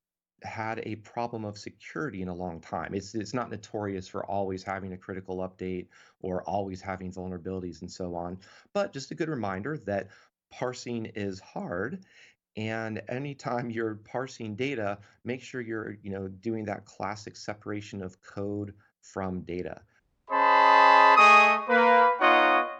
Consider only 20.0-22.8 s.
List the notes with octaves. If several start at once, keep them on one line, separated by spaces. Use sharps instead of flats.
C#4 G#4 C5 D#5 A5 B5
A3 G#4 D#5 C#6 D#6
A#3 B4
B3 D#4 F4 C#5 D#5 F#5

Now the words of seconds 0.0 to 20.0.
had a problem of security in a long time. It's it's not notorious for always having a critical update or always having vulnerabilities and so on. But just a good reminder that parsing is hard and anytime you're parsing data, make sure you're, you know, doing that classic separation of code from data